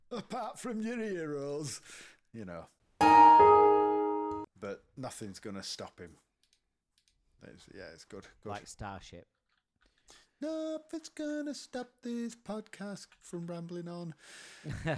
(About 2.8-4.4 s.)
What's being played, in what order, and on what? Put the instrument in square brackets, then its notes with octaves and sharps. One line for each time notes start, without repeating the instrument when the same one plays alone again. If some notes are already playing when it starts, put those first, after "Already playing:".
[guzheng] D#4 A#4 [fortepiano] G#5
[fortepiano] G#4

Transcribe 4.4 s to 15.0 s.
But nothing's going to stop him. It's, yeah, it's good. good. Like Starship. Nothing's gonna stop this podcast from rambling on.